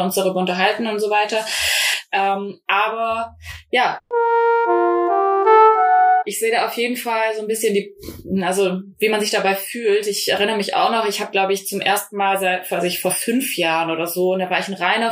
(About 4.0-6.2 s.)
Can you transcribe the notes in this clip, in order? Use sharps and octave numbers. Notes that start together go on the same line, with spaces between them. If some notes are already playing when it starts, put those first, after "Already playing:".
A#4
F4
G4
A4
F#5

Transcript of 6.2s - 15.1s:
ich sehe da auf jeden Fall so ein bisschen die, also wie man sich dabei fühlt. Ich erinnere mich auch noch, ich habe, glaube ich, zum ersten Mal seit, weiß ich, vor fünf Jahren oder so, und da war ich ein reiner